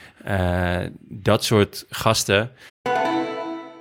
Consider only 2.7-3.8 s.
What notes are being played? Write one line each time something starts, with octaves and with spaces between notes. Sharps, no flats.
B3
A3
E4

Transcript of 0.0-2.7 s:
Eh, dat soort gasten